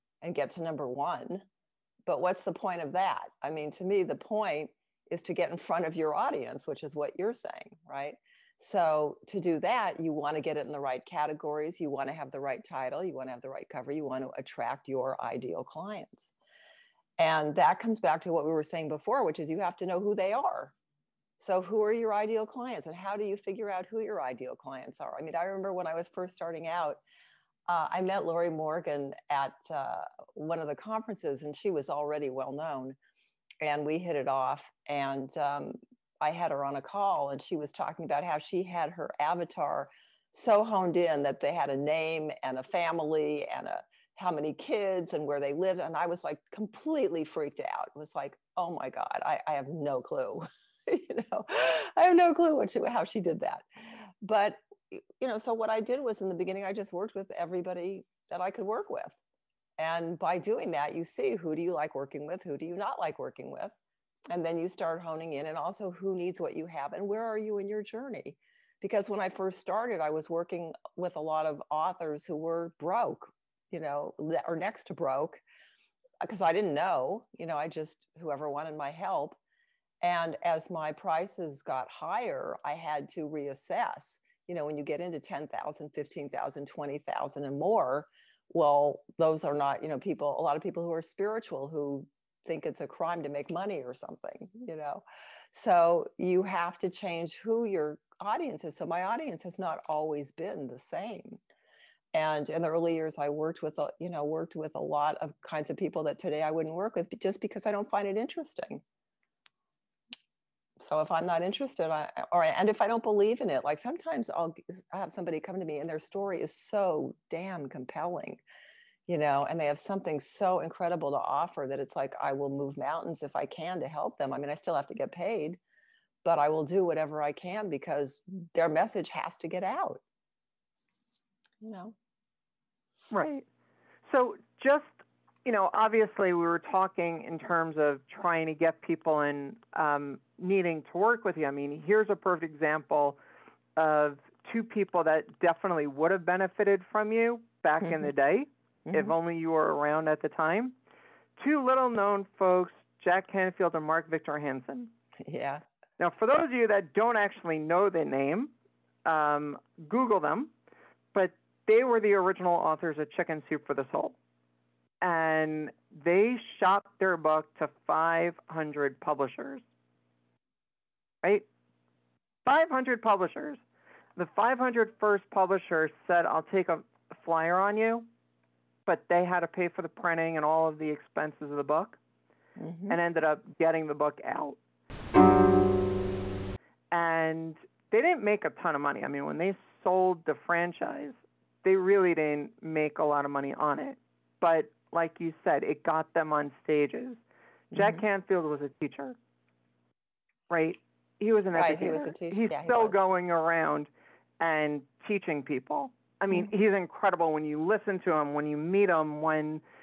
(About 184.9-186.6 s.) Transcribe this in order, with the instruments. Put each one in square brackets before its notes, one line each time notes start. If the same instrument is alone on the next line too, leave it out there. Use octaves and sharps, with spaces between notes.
[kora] G2 F#3 C5